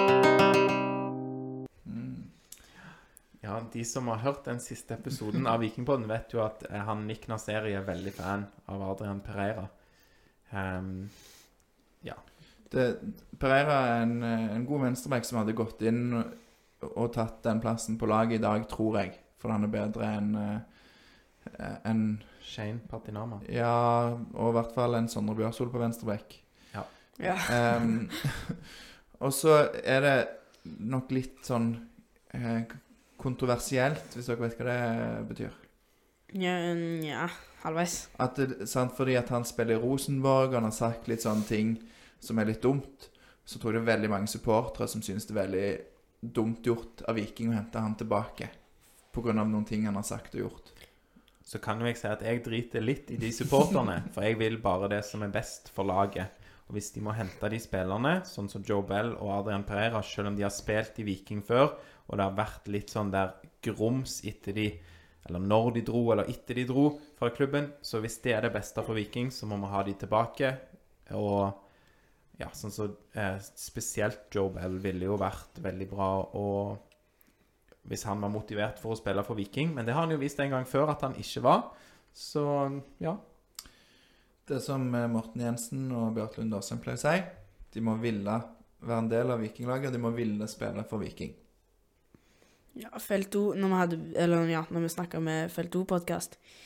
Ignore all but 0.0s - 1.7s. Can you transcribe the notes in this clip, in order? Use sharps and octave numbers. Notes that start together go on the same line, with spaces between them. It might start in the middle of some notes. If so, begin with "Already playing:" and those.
Already playing: G3 C4
C3
D#4
G3
G3
G3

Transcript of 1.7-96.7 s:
Mm. Ja, de som har hørt den siste episoden av Vikingpodden, vet jo at eh, han Nick Naseri er veldig fan av Adrian Pereira. Ja. Det, Pereira er en, eh, en god venstreback som hadde gått inn og, og tatt den plassen på laget i dag, tror jeg. For han er bedre enn eh, enn Shane Patinama. Ja, og i hvert fall en Sondre Bjørsol på venstreback. Ja. Ehm, og så er det nok litt sånn eh, kontroversielt, hvis dere vet hva det betyr. Ja, ja halvveis. At det, sant, fordi at han spiller i Rosenborg, og han har sagt litt sånne ting som er litt dumt, så tror jeg det er veldig mange supportere som synes det er veldig dumt gjort av Viking å hente han tilbake. Av noen ting han har sagt og gjort. Så kan jo jeg si at jeg driter litt i de supporterne, for jeg vil bare det som er best for laget. Og hvis de må hente de spillerne, sånn som Joe Bell og Adrian Pereira, selv om de har spilt i Viking før, og det har vært litt sånn der grums etter de Eller når de dro, eller etter de dro fra klubben. Så hvis det er det beste for Viking, så må vi ha de tilbake. Og ja, sånn så eh, Spesielt Joe Bell ville jo vært veldig bra og hvis han var motivert for å spille for Viking. Men det har han jo vist en gang før at han ikke var. Så ja. Det som eh, Morten Jensen og Bjarte Lund Aasheim pleier å si, de må ville være en del av Vikinglaget, og de må ville spille for Viking. Ja, Felt O, når vi, hadde, eller, ja, når vi snakka med Felt O-podkast,